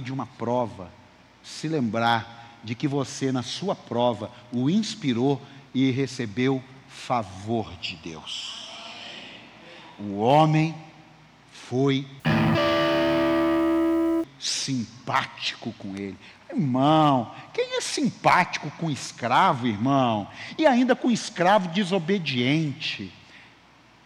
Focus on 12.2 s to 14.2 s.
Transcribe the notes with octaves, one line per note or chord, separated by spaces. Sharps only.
D#2 A2
E4 D5